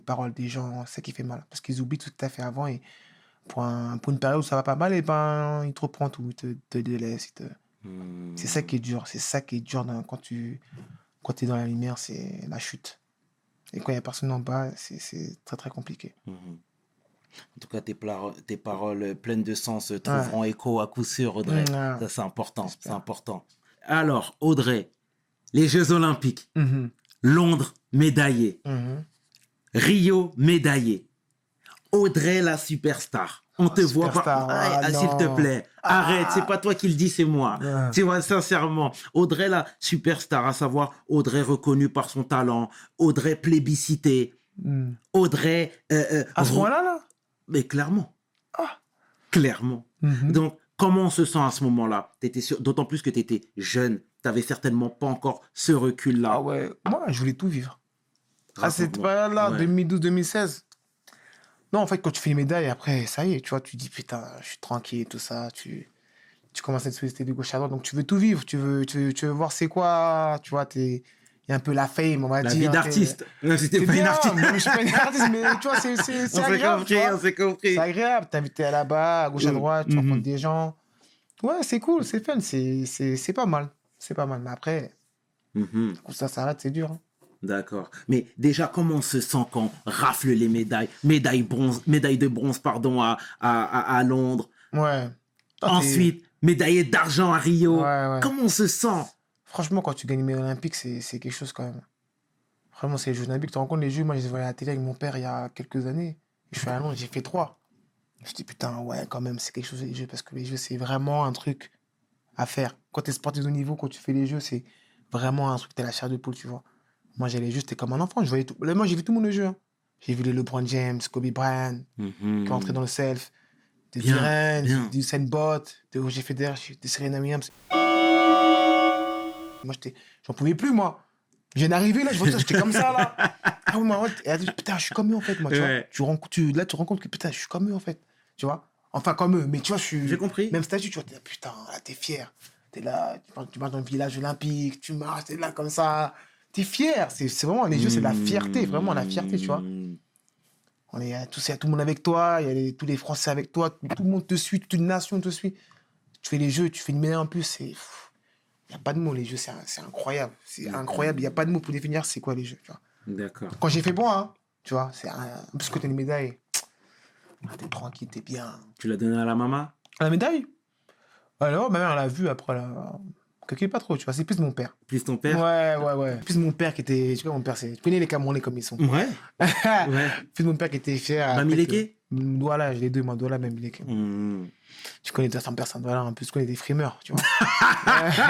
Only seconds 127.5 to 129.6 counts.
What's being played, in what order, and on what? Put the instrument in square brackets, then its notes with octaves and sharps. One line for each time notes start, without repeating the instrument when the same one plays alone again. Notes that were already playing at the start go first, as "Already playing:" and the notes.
[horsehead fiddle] E4 [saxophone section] C#5 D5 F#5